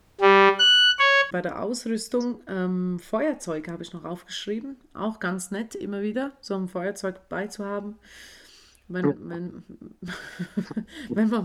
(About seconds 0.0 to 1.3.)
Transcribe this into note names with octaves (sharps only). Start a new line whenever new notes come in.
G3
F#6
C#5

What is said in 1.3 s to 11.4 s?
bei der Ausrüstung. Ähm, Feuerzeug habe ich noch aufgeschrieben. Auch ganz nett, immer wieder so ein Feuerzeug beizuhaben. Wenn, wenn, wenn man